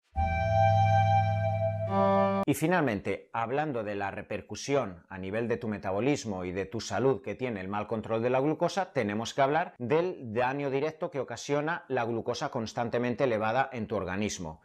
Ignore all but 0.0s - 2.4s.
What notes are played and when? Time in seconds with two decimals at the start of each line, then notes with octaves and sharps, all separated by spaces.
0.16 E2 G#2 E5 G5
1.89 G3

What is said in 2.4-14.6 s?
Y finalmente, hablando de la repercusión a nivel de tu metabolismo y de tu salud que tiene el mal control de la glucosa, tenemos que hablar del daño directo que ocasiona la glucosa constantemente elevada en tu organismo.